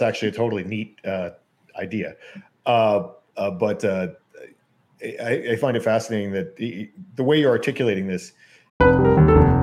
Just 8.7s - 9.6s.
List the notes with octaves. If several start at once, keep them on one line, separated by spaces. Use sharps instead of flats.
F1 B4
G3
A#4
D#2
A4
F1